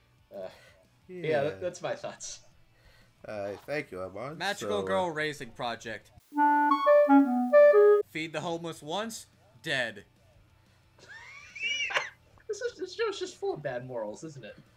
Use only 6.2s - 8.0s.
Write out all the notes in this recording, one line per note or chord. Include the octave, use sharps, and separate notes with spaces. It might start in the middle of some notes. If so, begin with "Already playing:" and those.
D4
C#6
D5
C#4
B3
D5
G#4